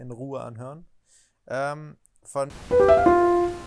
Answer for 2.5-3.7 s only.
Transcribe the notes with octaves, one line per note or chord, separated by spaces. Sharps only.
B4
G4
E5
F5
F4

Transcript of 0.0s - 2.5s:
in Ruhe anhören. Ähm, von